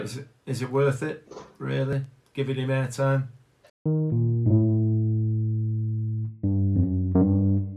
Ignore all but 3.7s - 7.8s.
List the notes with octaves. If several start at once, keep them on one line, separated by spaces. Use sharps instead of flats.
D#3
A#2
G#2
A2
G2
F2
F#2
F#2
G2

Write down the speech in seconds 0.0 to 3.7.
Is it, is it worth it, really? Giving him airtime?